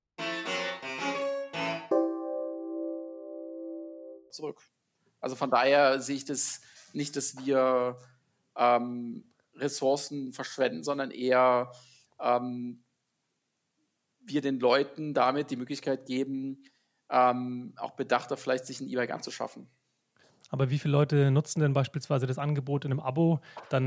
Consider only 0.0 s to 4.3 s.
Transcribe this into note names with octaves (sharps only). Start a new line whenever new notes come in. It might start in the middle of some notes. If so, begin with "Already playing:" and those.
F3 A3 E4
F2 F#3 A#3
C3
F3 G#3 C#4
C#5
F#2 A2 E3
E4 G4 C5 D5